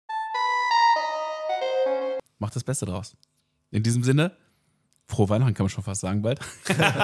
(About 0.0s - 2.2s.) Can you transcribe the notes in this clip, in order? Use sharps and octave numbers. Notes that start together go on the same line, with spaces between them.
A5
B5
A#5
D#5
F#5
C5
C#4
C5